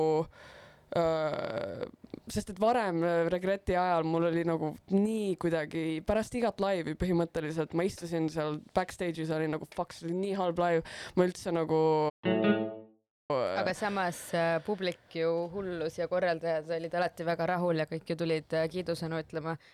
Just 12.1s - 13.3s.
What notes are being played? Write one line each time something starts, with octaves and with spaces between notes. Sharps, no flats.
A2 F#3
G#3